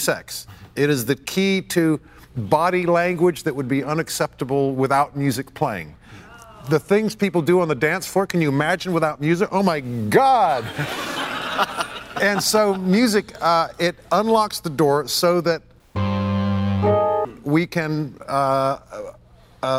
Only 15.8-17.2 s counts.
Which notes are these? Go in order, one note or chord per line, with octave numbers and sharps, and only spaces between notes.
G2 C5
G#4 A4 D#5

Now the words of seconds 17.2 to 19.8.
we can uh,